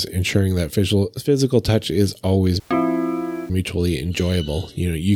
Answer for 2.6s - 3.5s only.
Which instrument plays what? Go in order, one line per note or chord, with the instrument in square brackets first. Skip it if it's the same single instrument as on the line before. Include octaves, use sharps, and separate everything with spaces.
[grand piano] F3 E4 [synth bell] C4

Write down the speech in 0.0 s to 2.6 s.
ensuring that physical, physical touch is always